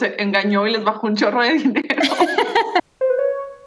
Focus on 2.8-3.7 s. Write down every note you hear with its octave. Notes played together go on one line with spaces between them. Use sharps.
C5
B4
C#5